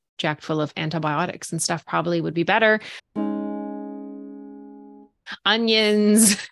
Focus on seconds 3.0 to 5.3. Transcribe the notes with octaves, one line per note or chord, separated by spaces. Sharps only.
G#3 C#4 D#4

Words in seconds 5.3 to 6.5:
Onions,